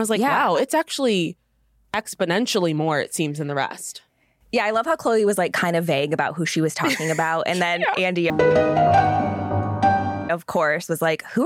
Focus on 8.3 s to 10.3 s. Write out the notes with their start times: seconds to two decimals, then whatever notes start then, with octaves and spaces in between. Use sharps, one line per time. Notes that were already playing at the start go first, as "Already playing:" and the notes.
Already playing: D#3 G#3
8.39 B4
8.55 D#3 D#5
8.77 F5
8.87 G#1
8.94 G5
8.98 F#5
9.19 G2
9.51 G#1
9.83 G2 G5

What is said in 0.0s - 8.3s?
was like, Yeah. wow, it's actually exponentially more, it seems, than the rest. Yeah, I love how Khloé was like kind of vague about who she was talking about. And then Andy,